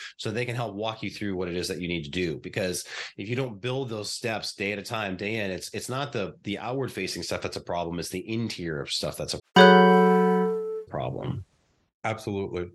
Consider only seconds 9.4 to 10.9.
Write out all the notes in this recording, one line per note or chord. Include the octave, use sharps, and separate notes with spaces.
F#3 G#4 A4 C#5 F#5 B5 F#6 G6